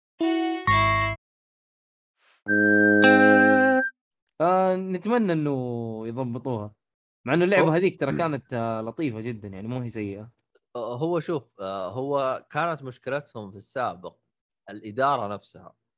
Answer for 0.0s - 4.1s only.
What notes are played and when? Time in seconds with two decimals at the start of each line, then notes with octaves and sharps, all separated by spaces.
0.21 E4 F#4 F#5
0.67 G#1 E4 C#6 A#6 C7
2.48 G#2 G6
3.04 C4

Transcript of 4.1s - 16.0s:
فنتمنى إنه يضبطوها مع إنه اللعبة هذيك ترى كانت آه، لطيفة جدا يعني مو هي سيئة. هو شوف هو كانت مشكلتهم في السابق الإدارة نفسها.